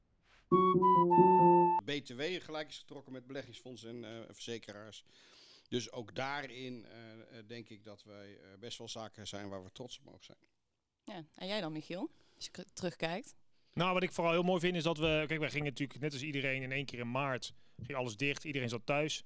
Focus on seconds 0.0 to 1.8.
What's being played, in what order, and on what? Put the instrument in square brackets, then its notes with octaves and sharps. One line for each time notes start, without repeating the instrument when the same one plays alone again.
[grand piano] F#3 [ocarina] C#6
[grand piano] F#3
[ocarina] B5
[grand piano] F3
[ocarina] A5
[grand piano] F#3
F3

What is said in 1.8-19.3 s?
BTW gelijk is getrokken met beleggingsfondsen en eh, verzekeraars. Dus ook daarin eh, denk ik dat wij eh, best wel zaken zijn waar we trots op mogen zijn. Ja. En jij dan, Michiel? Als je terugkijkt. Nou, wat ik vooral heel mooi vind is dat we... Kijk, wij gingen natuurlijk net als iedereen in één keer in maart... ging alles dicht, iedereen zat thuis.